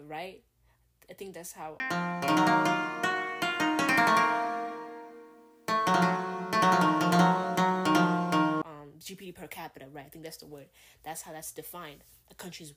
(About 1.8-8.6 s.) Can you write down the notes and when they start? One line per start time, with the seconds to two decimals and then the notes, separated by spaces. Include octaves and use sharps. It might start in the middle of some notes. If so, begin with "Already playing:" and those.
Already playing: C4
1.90 F3
2.22 C#3
2.28 D#3
2.37 F#3
2.47 A#3
2.65 F4
3.03 F#4
3.42 F4
3.60 D#4
3.79 C#4
3.89 C4
3.97 A#3
4.07 A3
4.17 A#3
5.68 A3
5.87 F#3
5.94 F3
6.02 F#3
6.53 A3
6.62 F#3
6.72 F3
6.81 D#3
7.01 F3
7.12 F3
7.19 F#3
7.57 F#3
7.85 D#3
7.95 F3
8.32 D#3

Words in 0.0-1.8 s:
right? I think that's how